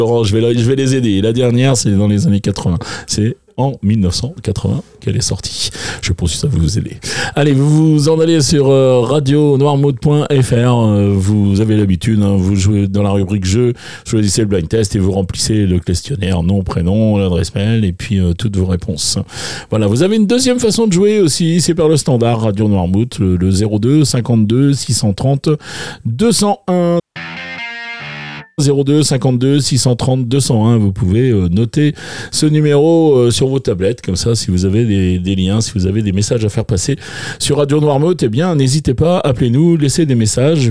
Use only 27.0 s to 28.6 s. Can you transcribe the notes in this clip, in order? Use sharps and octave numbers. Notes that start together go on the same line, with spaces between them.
E2
F2 C4
A#3
D2 D3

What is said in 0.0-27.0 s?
Laurent, je vais, je vais les aider. La dernière, c'est dans les années 80. C'est en 1980. Qu'elle est sortie. Je pense que ça va vous aider. Allez, vous vous en allez sur euh, radio-noirmouth.fr. euh, vous avez l'habitude, hein, vous jouez dans la rubrique jeu, choisissez le blind test et vous remplissez le questionnaire, nom, prénom, l'adresse mail et puis euh, toutes vos réponses. Voilà, vous avez une deuxième façon de jouer aussi, c'est par le standard Radio Noirmouth, le, le 02 52 630 201